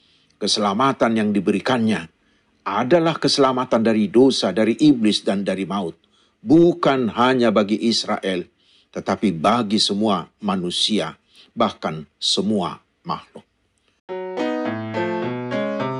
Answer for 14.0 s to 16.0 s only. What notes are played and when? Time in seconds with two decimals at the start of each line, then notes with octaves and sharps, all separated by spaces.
14.09 F#3
14.37 B3 D#4
14.65 A2
14.94 F3 A3
15.22 B2
15.51 G#3 C#4
15.80 C3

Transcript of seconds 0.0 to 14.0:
Keselamatan yang diberikannya adalah keselamatan dari dosa, dari iblis, dan dari maut. Bukan hanya bagi Israel, tetapi bagi semua manusia, bahkan semua makhluk.